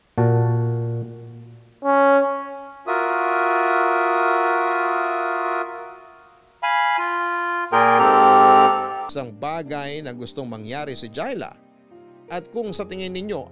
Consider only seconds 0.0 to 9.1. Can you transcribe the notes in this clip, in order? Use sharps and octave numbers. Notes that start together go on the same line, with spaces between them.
A#2 F#4 A5
C#4
F4 F#4 A#4 E5 D#6
F5 G#5 B5
F4
A#2 A#3 F4 G#4 A#4 G5
G#2 C4 G4 A4 F6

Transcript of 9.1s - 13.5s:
isang bagay na gustong mangyari si Jaila at kung sa tingin ninyo